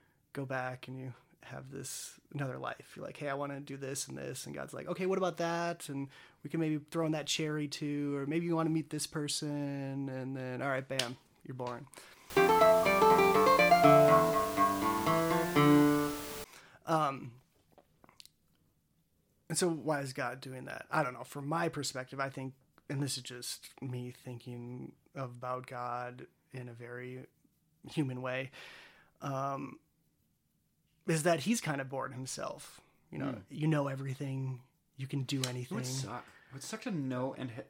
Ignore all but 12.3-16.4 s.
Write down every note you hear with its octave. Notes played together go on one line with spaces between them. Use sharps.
F2 G4
A4
F2 E5
G3 D5
A4
F2
G4
G2 A4
C5
F3 D5
F5
D3 E5
E2
G2
G2
A2
E3
F3
D3